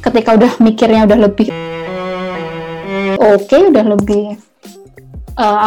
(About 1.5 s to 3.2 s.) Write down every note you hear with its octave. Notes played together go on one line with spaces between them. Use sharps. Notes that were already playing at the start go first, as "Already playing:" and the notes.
Already playing: E3
F#3
E3
G3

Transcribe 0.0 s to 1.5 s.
ketika udah mikirnya udah lebih